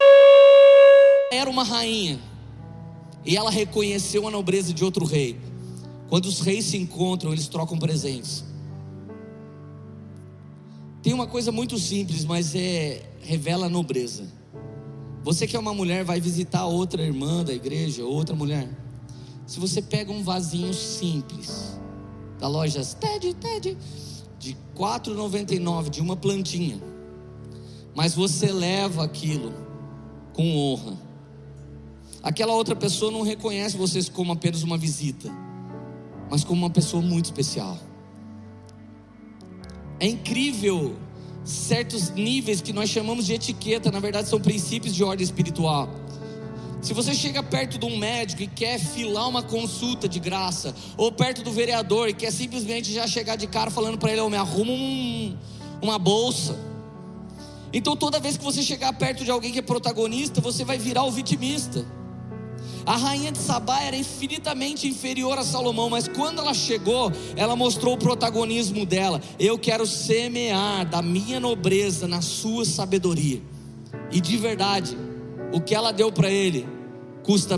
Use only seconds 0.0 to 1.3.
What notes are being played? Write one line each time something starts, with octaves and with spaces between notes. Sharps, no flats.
C#5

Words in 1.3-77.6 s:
era uma rainha e ela reconheceu a nobreza de outro rei. Quando os reis se encontram, eles trocam presentes. Tem uma coisa muito simples, mas é revela a nobreza. Você que é uma mulher vai visitar outra irmã da igreja, outra mulher. Se você pega um vasinho simples da loja Ted, Ted, de 4,99 de uma plantinha, mas você leva aquilo com honra. Aquela outra pessoa não reconhece vocês como apenas uma visita, mas como uma pessoa muito especial. É incrível certos níveis que nós chamamos de etiqueta, na verdade são princípios de ordem espiritual. Se você chega perto de um médico e quer filar uma consulta de graça, ou perto do vereador e quer simplesmente já chegar de cara falando para ele: oh, me arruma um, uma bolsa. Então toda vez que você chegar perto de alguém que é protagonista, você vai virar o vitimista. A rainha de Sabá era infinitamente inferior a Salomão, mas quando ela chegou, ela mostrou o protagonismo dela. Eu quero semear da minha nobreza na sua sabedoria. E de verdade, o que ela deu para ele custa